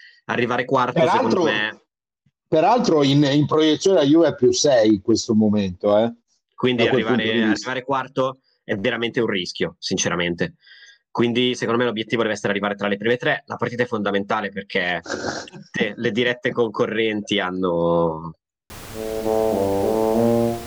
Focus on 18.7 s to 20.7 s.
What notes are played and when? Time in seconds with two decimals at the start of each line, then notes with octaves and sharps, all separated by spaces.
18.92 A2
19.23 A2
19.52 G2
19.83 A2
20.15 A#2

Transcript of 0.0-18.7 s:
Arrivare quarto, Peraltro... secondo me Peraltro in, in proiezione la Juve è più 6 in questo momento. Eh, Quindi arrivare, arrivare quarto è veramente un rischio, sinceramente. Quindi, secondo me, l'obiettivo deve essere arrivare tra le prime tre. La partita è fondamentale perché tutte le dirette concorrenti hanno,